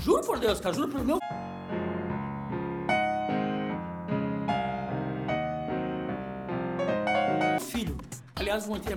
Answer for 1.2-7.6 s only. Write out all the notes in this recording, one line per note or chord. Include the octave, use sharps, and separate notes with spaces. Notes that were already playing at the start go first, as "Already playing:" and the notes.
Already playing: F5 G#5
F#1
F#2 F3 G#3
C#2
C#3 F3
G#2 D#5 F#5
D#3 G#3 C4
F2
C#3 G#3
C2 F5 G#5
C3 D#3
D#2 D#5 F#5
D#3 F#3 C4
C2
C3 F3
C#5
G#2 C5 D#5
F#5
C#5 F5
D#3 F#3
D#5 F#5